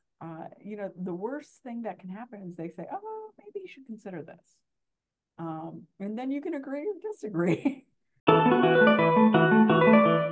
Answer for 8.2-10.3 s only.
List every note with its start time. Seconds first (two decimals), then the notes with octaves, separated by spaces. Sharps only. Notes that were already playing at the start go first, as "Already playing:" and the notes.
8.28 E3 A4
8.40 A4
8.46 B3
8.52 F#4
8.63 E3 F#4
8.75 B4
8.81 A3
8.87 D5
8.99 E3 B4
9.16 A3
9.34 E3 F#4
9.51 A3
9.69 E3 F#4
9.81 B4
9.87 A3
9.93 D5
10.05 E3